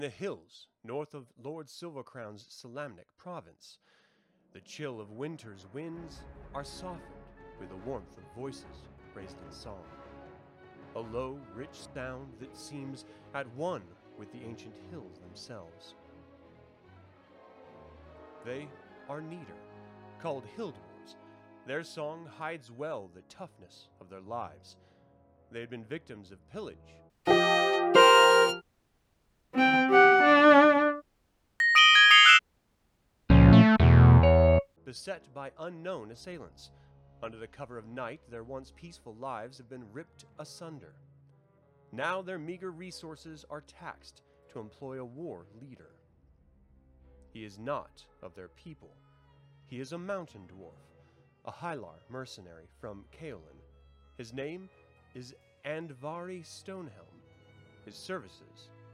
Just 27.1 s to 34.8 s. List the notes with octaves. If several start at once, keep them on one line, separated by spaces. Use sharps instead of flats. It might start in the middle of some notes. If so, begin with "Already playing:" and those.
F3 G4 D#5
A#4 C5 F6
C4 G5
G4 F#5
D4
A#6
D#6 D7 D#7 F#7 G7
G#6 G7
D#6 C7 C#7 F7 G7
E6 F#6 C7 D7 E7
C#2 A#2 F3 C#4
A3
E2 B2 A3
C#5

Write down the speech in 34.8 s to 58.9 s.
beset by unknown assailants. Under the cover of night, their once peaceful lives have been ripped asunder. Now their meager resources are taxed to employ a war leader. He is not of their people. He is a mountain dwarf, a Hylar mercenary from Kayolin. His name is Andvari Stonehelm. His services